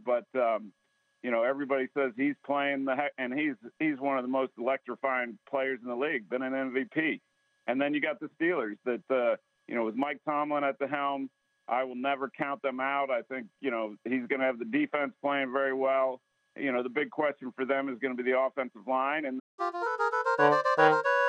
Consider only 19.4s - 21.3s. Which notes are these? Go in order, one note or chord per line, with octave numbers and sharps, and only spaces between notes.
F4 G4
F4
A#4
A4 B4
G#4 A#4
A4 B4
A#4 C5
D3 B4 C#5
C5 D5
C5 D5
D#3 B4 C#5
A#4 C5
B4 C#5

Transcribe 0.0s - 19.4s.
But um, you know, everybody says he's playing the heck, and he's he's one of the most electrifying players in the league, been an MVP. And then you got the Steelers that, uh, you know, with Mike Tomlin at the helm, I will never count them out. I think you know he's going to have the defense playing very well you know, the big question for them is going to be the offensive line, and